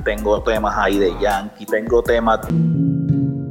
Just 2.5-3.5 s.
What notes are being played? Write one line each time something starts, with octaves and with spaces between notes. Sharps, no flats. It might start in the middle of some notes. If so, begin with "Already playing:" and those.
Already playing: E3 A#3
C#3
C#3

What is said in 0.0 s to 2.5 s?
tengo temas ahí de Yankee, tengo temas